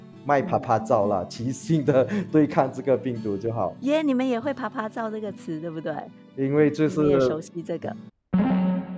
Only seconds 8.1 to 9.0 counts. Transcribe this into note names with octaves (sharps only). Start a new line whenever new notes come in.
F#3
G#3
C4
F#3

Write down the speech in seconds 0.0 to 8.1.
卖啪啪照啦，齐心的对抗这个病毒就好。耶，你们也会啪啪照这个词，对不对？因为就是也熟悉这个。